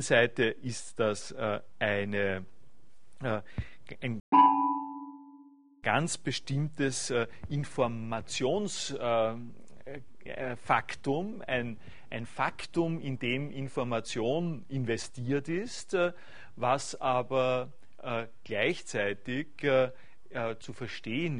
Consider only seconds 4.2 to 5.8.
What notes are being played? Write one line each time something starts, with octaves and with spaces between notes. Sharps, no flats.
C#4 D4 A5 B5